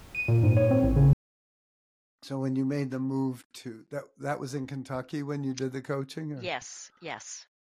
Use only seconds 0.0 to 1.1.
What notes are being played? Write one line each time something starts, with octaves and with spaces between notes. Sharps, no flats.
D#7
A#2
G#2
C#5
C4
A1
C#3